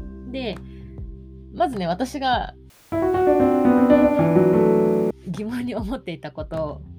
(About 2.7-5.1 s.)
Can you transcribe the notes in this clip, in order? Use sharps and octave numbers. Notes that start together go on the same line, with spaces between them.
E4
F#4
F#4
D4
C4
B3
C4
D4
D4
E3
F#3
A3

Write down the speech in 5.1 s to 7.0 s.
疑問に思っていたこと